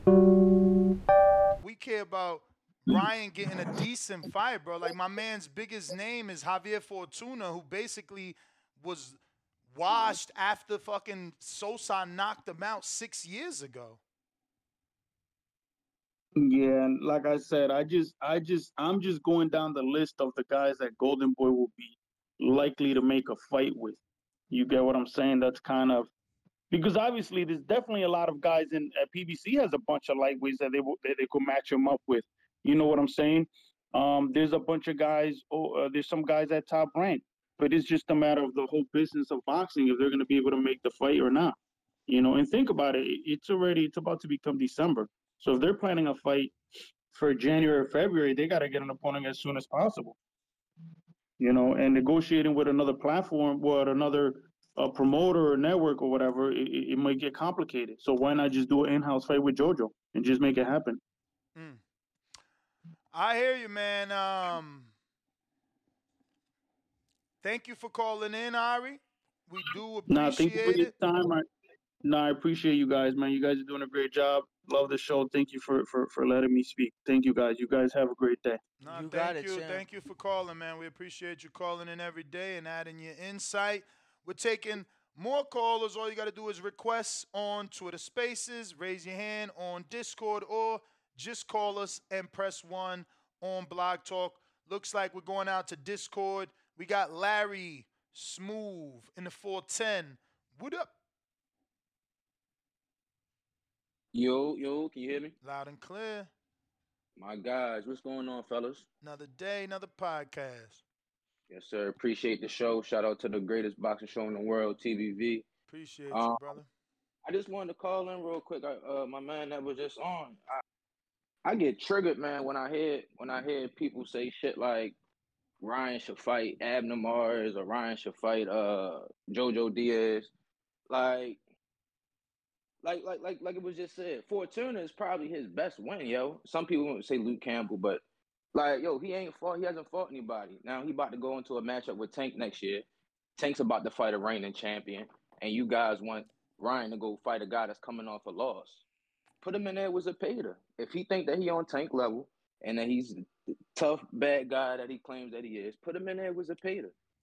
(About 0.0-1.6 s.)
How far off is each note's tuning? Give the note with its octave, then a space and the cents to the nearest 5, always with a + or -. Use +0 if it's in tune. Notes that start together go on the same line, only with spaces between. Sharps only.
G3 -30 F#4 -25
D5 +0 G5 +0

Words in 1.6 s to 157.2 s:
We care about Ryan getting a decent fight, bro. Like my man's biggest name is Javier Fortuna, who basically was washed after fucking Sosa knocked him out six years ago. Yeah, and like I said, I just, I just, I'm just going down the list of the guys that Golden Boy will be likely to make a fight with. You get what I'm saying? That's kind of because obviously there's definitely a lot of guys in uh, PBC has a bunch of lightweights that they that they could match him up with. You know what I'm saying? Um, there's a bunch of guys. Oh, uh, there's some guys at top rank, but it's just a matter of the whole business of boxing if they're going to be able to make the fight or not. You know, and think about it. it- It's already it's about to become December. So if they're planning a fight for January or February, they got to get an opponent as soon as possible. You know, and negotiating with another platform, with another uh, promoter or network or whatever, it, it it might get complicated. So why not just do an in-house fight with JoJo and just make it happen? I hear you, man. Um, thank you for calling in, Ari. We do appreciate Nah, thank you for your time. I, nah, I appreciate you guys, man. You guys are doing a great job. Love the show. Thank you for, for, for letting me speak. Thank you guys. You guys have a great day. Nah, You thank got it, you. champ. Thank you for calling, man. We appreciate you calling in every day and adding your insight. We're taking more callers. All you got to do is request on Twitter Spaces, raise your hand on Discord, or just call us and press one on Blog Talk. Looks like we're going out to Discord. We got Larry Smooth in the 410. What up? Yo, yo, can you hear me? Loud and clear. My guys, what's going on, fellas? Another day, another podcast. Yes, sir. Appreciate the show. Shout out to the greatest boxing show in the world, TBV. Appreciate you, Um, brother. I just wanted to call in real quick. I, uh, my man that was just on. I, I get triggered, man, when I hear when I hear people say shit like Ryan should fight Abner Mares or Ryan should fight uh JoJo Diaz. Like, like, like, like, like it was just said. Fortuna is probably his best win, yo. Some people won't say Luke Campbell, but like, yo, he ain't fought. He hasn't fought anybody. Now he about to go into a matchup with Tank next year. Tank's about to fight a reigning champion, and you guys want Ryan to go fight a guy that's coming off a loss. Put him in there with Zepeda. If he think that he on Tank level and that he's tough bad guy that he claims that he is, put him in there with Zepeda.